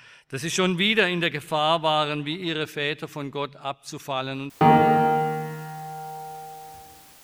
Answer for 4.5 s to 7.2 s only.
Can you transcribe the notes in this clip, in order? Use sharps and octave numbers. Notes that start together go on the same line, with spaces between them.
D#3 A#3